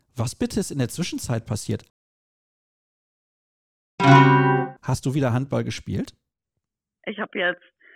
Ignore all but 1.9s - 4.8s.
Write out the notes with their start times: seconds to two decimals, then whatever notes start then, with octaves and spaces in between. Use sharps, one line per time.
4.00 G3
4.03 C#3
4.07 F#4
4.11 C4
4.15 G4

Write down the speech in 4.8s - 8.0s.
Hast du wieder Handball gespielt? Ich habe jetzt